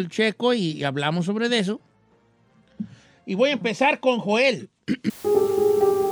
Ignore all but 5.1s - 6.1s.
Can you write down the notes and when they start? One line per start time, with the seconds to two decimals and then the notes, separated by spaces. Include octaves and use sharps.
5.24 G#4
5.35 G4 A4
5.58 G#4
5.81 G4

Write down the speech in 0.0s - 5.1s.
lo checo y, y hablamos sobre eso. Y voy a empezar con Joel,